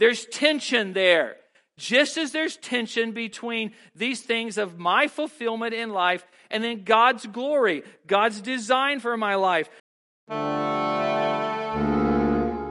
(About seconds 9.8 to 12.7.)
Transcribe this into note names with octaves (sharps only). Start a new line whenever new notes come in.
D3 F3 G3 A3 A4
D2 A#3 F4 G#4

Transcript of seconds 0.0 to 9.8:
There's tension there. Just as there's tension between these things of my fulfillment in life and then God's glory, God's design for my life.